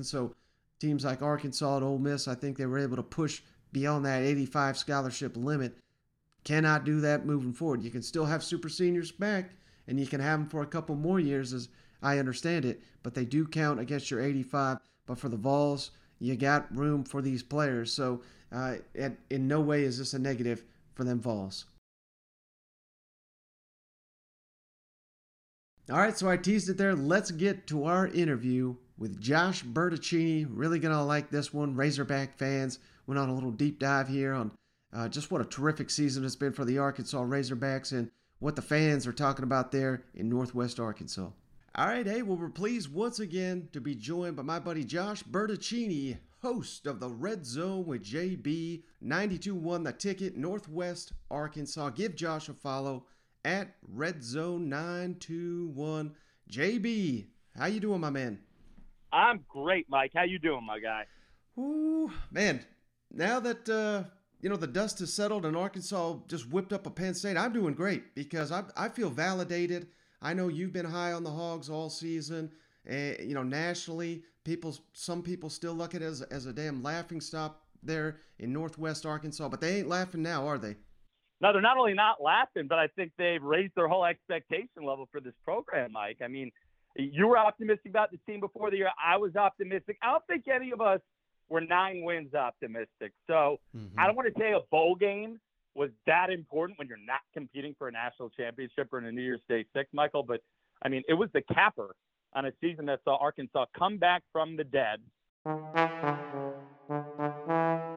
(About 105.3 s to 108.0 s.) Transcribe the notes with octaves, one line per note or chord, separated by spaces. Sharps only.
D#3
E3
D3
C#3
D3
D3
E3